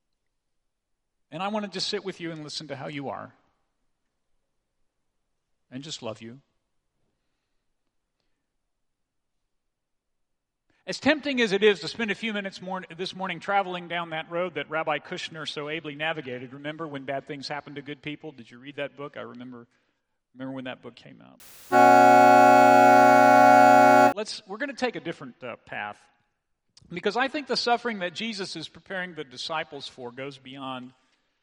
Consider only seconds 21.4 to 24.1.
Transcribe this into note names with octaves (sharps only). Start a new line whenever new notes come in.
B2 C#4 F#4